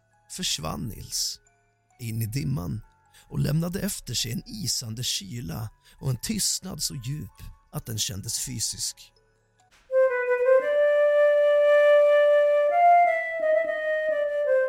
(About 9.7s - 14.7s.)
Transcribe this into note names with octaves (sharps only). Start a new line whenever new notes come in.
C5
B4
B4
B4
C5
D5
F5
E5
D#5
E5
D#5
D5
D5
C5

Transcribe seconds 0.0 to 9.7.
försvann Nils in i dimman och lämnade efter sig en isande kyla och en tystnad så djup att den kändes fysisk.